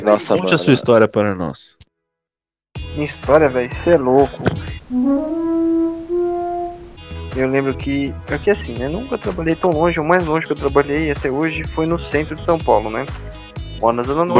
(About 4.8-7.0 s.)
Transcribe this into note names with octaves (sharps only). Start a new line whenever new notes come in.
B3
C#4
D#4
E4
F4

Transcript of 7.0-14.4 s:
Eu lembro que. É que assim, né? Nunca trabalhei tão longe. O mais longe que eu trabalhei até hoje foi no centro de São Paulo, né? Moro na Zona Norte.